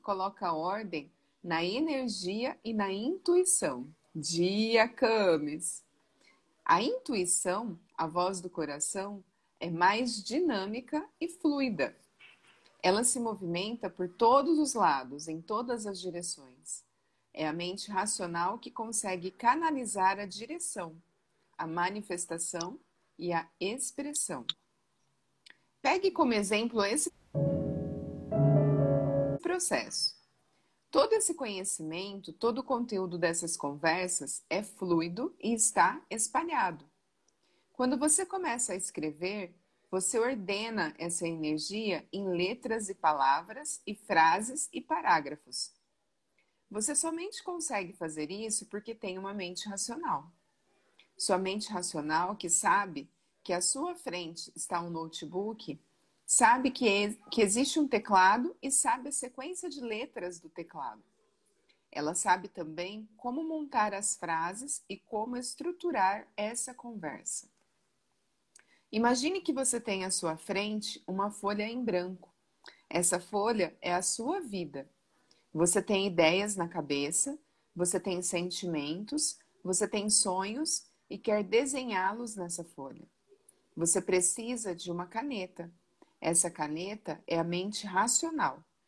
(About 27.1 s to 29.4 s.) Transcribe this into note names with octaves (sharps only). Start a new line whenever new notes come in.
F#1 E2 D3 C#5
E1 D2 C#3 G#3 E5
D5
C#5
C#5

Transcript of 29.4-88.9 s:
processo. Todo esse conhecimento, todo o conteúdo dessas conversas é fluido e está espalhado. Quando você começa a escrever, você ordena essa energia em letras e palavras, e frases e parágrafos. Você somente consegue fazer isso porque tem uma mente racional. Sua mente racional que sabe que à sua frente está um notebook, sabe que, é, que existe um teclado e sabe a sequência de letras do teclado. Ela sabe também como montar as frases e como estruturar essa conversa. Imagine que você tem à sua frente uma folha em branco. Essa folha é a sua vida. Você tem ideias na cabeça, você tem sentimentos, você tem sonhos e quer desenhá-los nessa folha. Você precisa de uma caneta. Essa caneta é a mente racional.